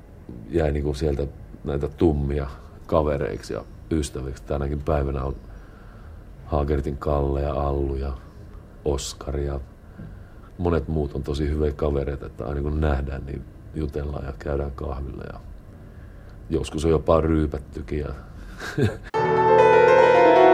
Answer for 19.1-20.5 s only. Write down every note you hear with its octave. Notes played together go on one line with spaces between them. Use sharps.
E2 B2 A4
A4
A4
C5
B4
A#4
C5
A#4
B4
F4
E4
F#4